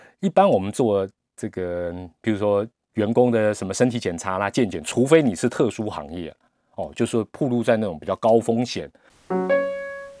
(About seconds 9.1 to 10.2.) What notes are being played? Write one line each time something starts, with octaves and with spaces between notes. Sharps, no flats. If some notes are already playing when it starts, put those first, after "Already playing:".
F#3
C#5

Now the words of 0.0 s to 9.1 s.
一般我们做这个，比如说员工的什么身体检查啦、健检，除非你是特殊行业。哦，就是暴露在那种比较高风险